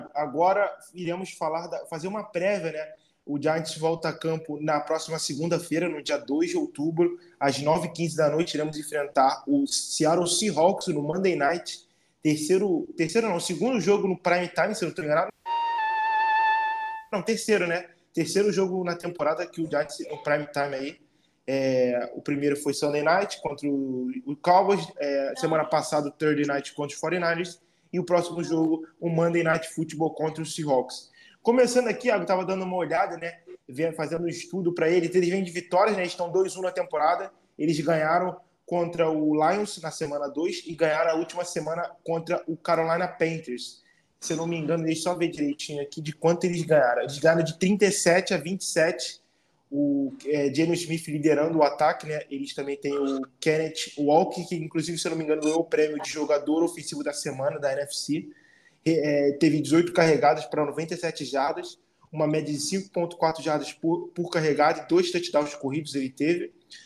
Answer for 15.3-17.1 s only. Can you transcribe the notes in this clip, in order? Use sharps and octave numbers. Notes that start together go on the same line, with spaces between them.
A#5
A5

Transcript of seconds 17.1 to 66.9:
Não, terceiro, né? Terceiro jogo na temporada que o Giants no prime time aí. É, o primeiro foi Sunday Night contra o, Cowboys, é, semana passada Thursday Night contra os 49ers, e o próximo jogo, o Monday Night Football contra os Seahawks. Começando aqui, eu estava dando uma olhada, né, fazendo um estudo para eles, eles vêm de vitórias, né, estão 2-1 na temporada, eles ganharam contra o Lions na semana 2 e ganharam a última semana contra o Carolina Panthers. Se eu não me engano, deixa eu só ver direitinho aqui de quanto eles ganharam. Eles ganharam de 37 a 27 o é, James Smith liderando o ataque, né? Eles também têm o Kenneth Walker, que inclusive, se eu não me engano, ganhou o prêmio de jogador ofensivo da semana da NFC. É, teve 18 carregadas para 97 jardas, uma média de 5.4 jardas por, por carregada e dois touchdowns corridos ele teve.